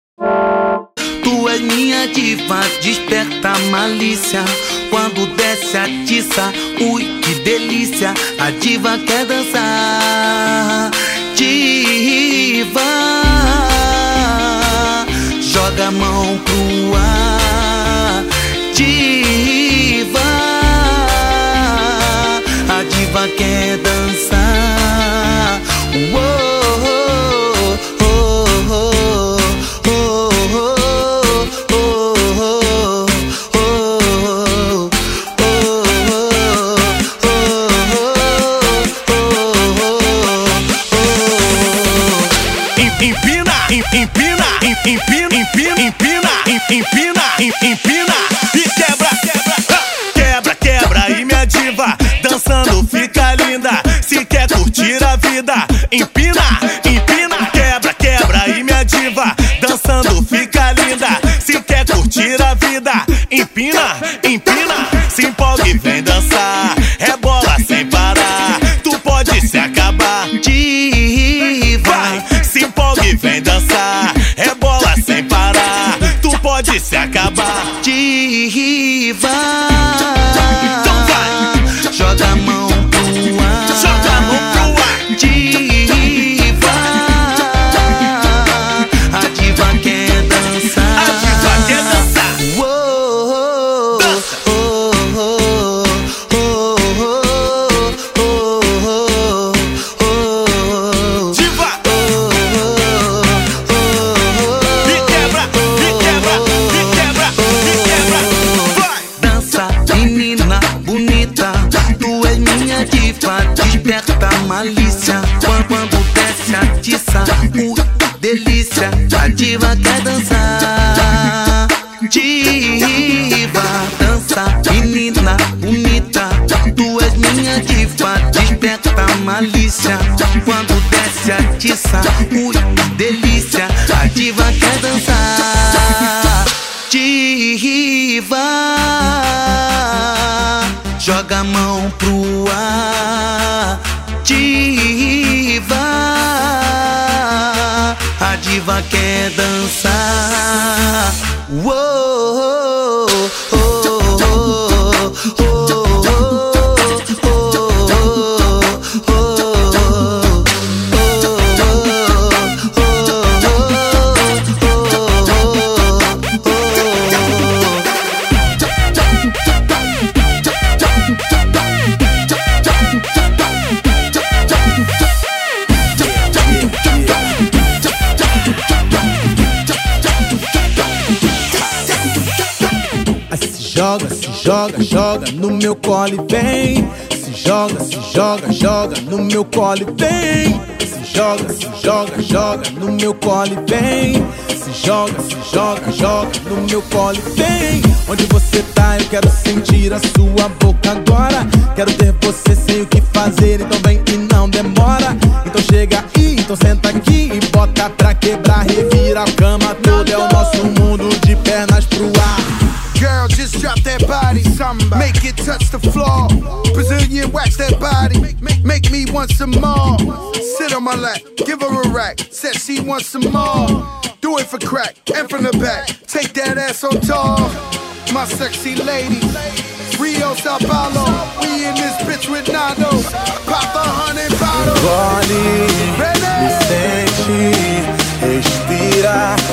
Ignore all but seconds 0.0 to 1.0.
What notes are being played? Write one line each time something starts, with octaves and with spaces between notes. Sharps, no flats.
G3 A3 F4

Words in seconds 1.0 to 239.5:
tu és minha diva, desperta malícia. Quando desce a tiça, ui, que delícia, a diva quer dançar. Diva, joga a mão pro ar. Diva, a diva quer dançar. Empina, em- empina, em- empina, empina, empina, em- empina, em- empina empina, se empolga e vem dançar. liberta malícia. Quando, quando desce a tiça, uh, delícia. A diva quer é dançar. Diva, dança, menina bonita. Tu és minha diva, desperta malícia. Quando desce a tiça, uh, delícia. A diva quer é dançar. Joga a mão pro ar. Diva, a diva quer dançar. Uou, oh, oh, Se joga, se joga, joga no meu colo e vem. Se joga, se joga, joga no meu colo e vem. Se joga, se joga, joga no meu colo e vem. Se joga, se joga, joga no meu colo e vem. Onde você tá, eu quero sentir a sua boca agora. Quero ter você sem o que fazer, então vem e não demora. Então chega aí, então senta aqui e bota pra quebrar, revira a cama toda. É o nosso that body. Make it touch the floor. Brazilian wax that body. Make me want some more. Sit on my lap, give her a rack. Said she wants some more. Do it for crack and from the back. Take that ass on tour. My sexy lady. Rio Sao Paulo. We in this bitch with Nando. Pop a hundred bottles. Engole, me sente, respira,